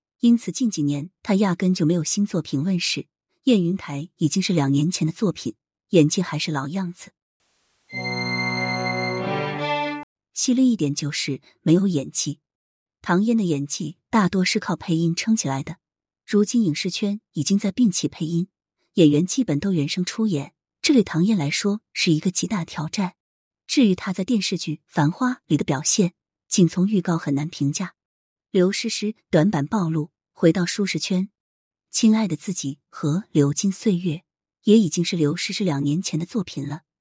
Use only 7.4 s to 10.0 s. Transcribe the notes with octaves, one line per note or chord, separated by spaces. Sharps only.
B2 F#3 C7
D3 G3
D4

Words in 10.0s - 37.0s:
犀利一点就是没有演技。唐嫣的演技大多是靠配音撑起来的，如今影视圈已经在摒弃配音，演员基本都原声出演。这对唐嫣来说是一个极大挑战。至于她在电视剧《繁花》里的表现，仅从预告很难评价。刘诗诗短板暴露，回到舒适圈，《亲爱的自己》和《流金岁月》也已经是刘诗诗两年前的作品了。